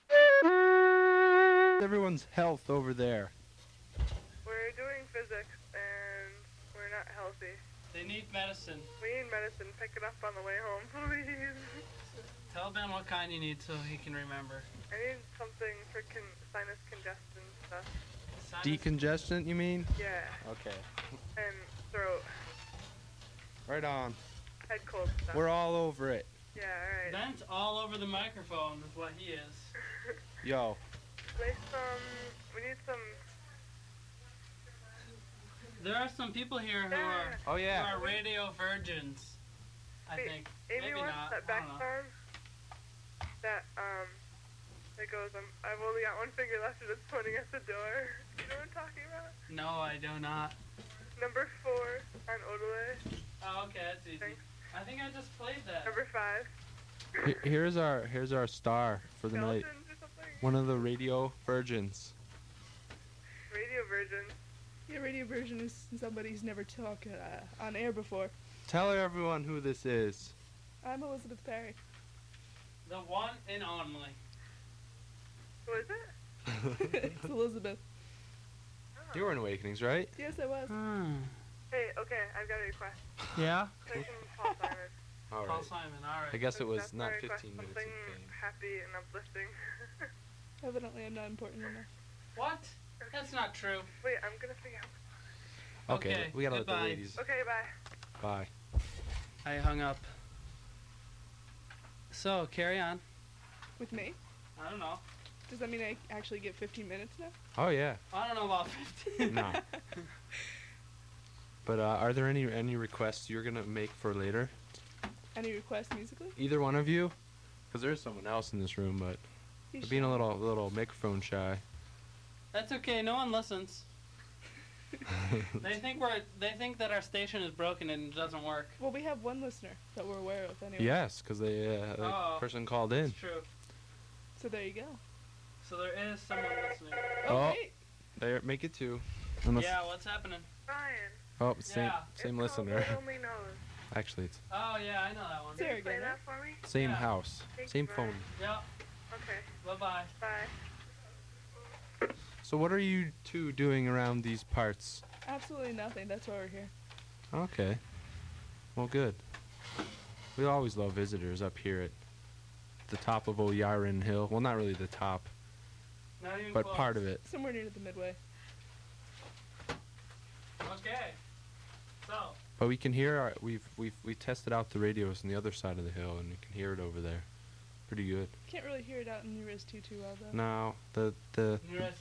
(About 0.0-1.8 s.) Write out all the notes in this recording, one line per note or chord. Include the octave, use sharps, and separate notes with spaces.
D5
C#5
E4
F#4